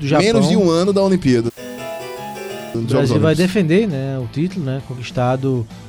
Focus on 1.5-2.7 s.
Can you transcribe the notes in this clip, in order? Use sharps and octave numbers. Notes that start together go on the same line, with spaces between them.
G2 G#3 B3 C5
D4 E4 G#4 A4 F5
F#4 G4 B4 F#5 B5 D6
G#2 C#3 G#5
F#4 G4 A4 C5 C#5 G5
A2 D3 D4 F4 G#4 D#5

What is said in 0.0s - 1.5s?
menos de um ano da Olimpíada.